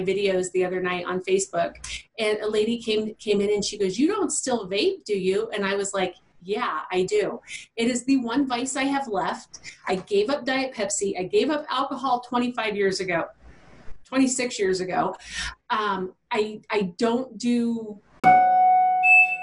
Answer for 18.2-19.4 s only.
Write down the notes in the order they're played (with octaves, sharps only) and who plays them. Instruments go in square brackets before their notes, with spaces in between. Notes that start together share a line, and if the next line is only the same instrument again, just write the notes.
[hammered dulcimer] F#5
[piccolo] E7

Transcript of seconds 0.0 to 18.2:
videos the other night on Facebook, and a lady came came in and she goes, "You don't still vape, do you?" And I was like, yeah, I do. It is the one vice I have left. I gave up Diet Pepsi. I gave up alcohol 25 years ago, 26 years ago. Um, I, I don't do,